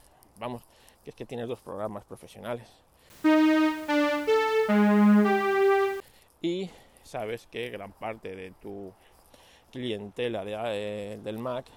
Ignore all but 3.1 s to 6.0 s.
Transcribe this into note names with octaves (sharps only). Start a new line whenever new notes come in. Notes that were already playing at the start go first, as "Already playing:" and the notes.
D#4
D4
A4
G#3
G4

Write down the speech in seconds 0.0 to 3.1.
Vamos, que es que tienes dos programas profesionales